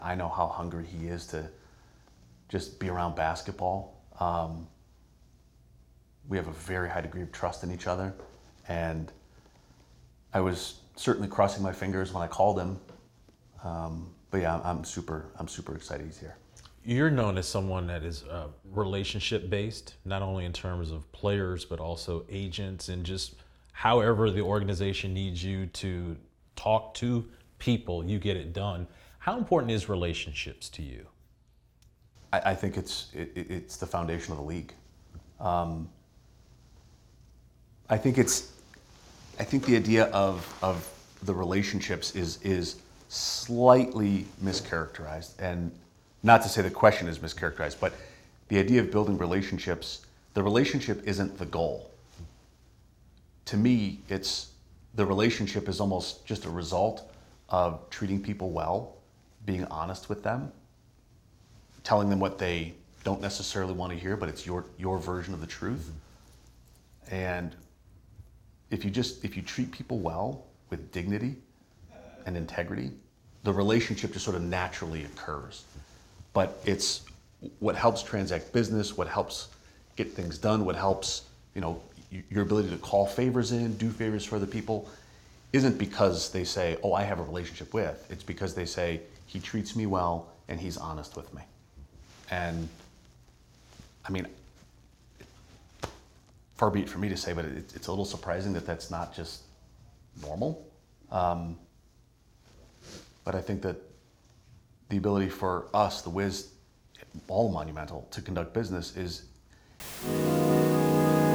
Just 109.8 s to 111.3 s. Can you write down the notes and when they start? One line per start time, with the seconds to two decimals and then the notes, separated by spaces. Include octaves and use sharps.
110.01 F#2 D#3 G#3 B3 F#4
110.24 F4
110.48 F#4
110.70 G#4
110.93 G#4